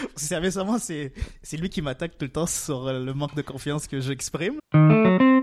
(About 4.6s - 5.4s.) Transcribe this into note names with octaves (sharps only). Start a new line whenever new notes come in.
D#3
A3
F#3
C4